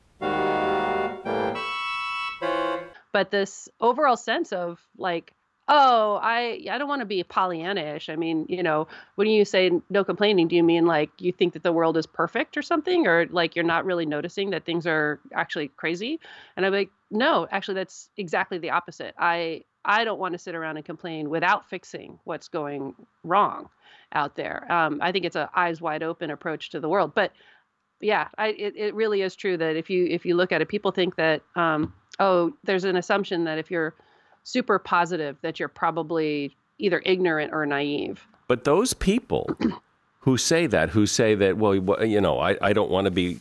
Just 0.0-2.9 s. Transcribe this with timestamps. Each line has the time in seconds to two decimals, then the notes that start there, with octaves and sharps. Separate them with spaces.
0.21 D#2 G#2 D#3 G3 F#4 F5
1.25 A2 E3 G3 A#3 G5
1.55 B5 C#6 E6
2.42 E3 F4 C5 C#5 B5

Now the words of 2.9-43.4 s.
But this overall sense of like, Oh, I I don't want to be Pollyannish. I mean, you know, when you say no complaining, do you mean like you think that the world is perfect or something, or like you're not really noticing that things are actually crazy? And I'm like, no, actually, that's exactly the opposite. I I don't want to sit around and complain without fixing what's going wrong out there. Um, I think it's a eyes wide open approach to the world. But yeah, I, it, it really is true that if you if you look at it, people think that um, oh, there's an assumption that if you're super positive, that you're probably either ignorant or naive. But those people who say that, who say that, well, you know, I, I don't want to be